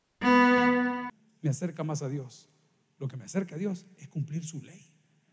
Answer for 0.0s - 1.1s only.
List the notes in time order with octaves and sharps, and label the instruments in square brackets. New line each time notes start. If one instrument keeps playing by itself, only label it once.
[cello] B3